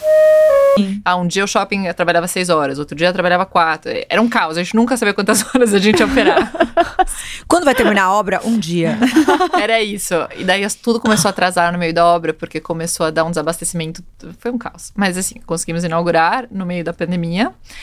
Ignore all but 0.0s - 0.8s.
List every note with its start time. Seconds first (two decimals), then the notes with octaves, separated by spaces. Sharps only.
0.02 D#5
0.49 C#5